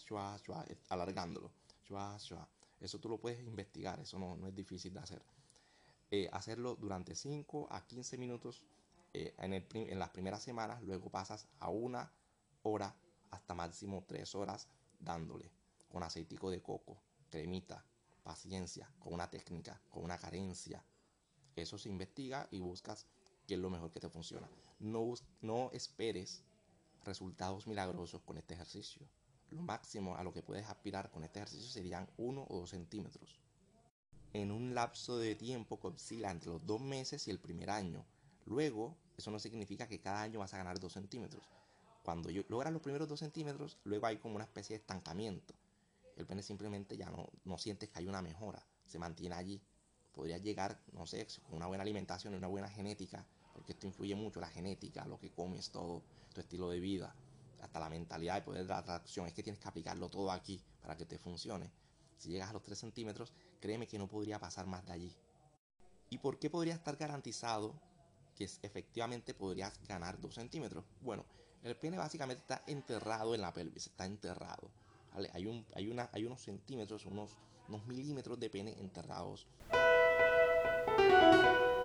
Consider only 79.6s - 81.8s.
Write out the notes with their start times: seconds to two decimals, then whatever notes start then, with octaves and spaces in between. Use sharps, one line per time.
79.73 B4 E5
80.19 B4
80.65 B4
80.87 A4
80.98 G4
81.09 F#4 F#5
81.21 E4
81.32 F#4
81.44 B4